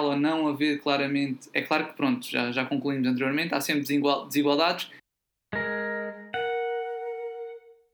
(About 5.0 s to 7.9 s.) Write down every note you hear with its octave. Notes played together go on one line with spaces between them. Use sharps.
G#3 A#4
A#4 F#5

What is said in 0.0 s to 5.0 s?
ou não haver claramente. É claro que, pronto, já, já concluímos anteriormente, há sempre desigualdades